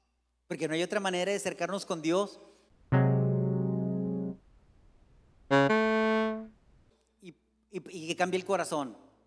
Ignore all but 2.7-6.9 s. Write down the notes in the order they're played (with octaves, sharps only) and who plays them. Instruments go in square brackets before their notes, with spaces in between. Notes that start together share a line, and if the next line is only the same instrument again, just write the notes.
[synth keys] C3 F#3 G#3
[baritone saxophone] C#3
A3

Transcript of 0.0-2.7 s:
Porque no hay otra manera de acercarnos con Dios